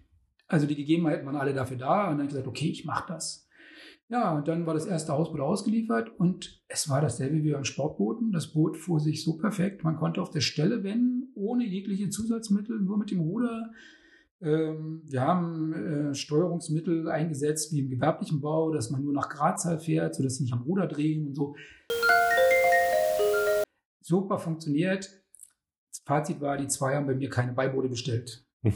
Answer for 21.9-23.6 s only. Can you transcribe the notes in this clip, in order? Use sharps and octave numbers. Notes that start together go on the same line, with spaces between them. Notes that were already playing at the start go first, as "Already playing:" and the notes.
Already playing: A#4
F6
F5 F#6
A#6
C5
C7
F5
A#6
D#5
G#4
F6
D#5